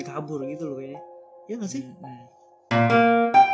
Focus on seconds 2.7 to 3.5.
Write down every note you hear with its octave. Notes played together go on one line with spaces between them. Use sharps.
A#2
A#3
G5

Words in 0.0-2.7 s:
kabur gitu loh kayaknya ya gak sih Mm-mm.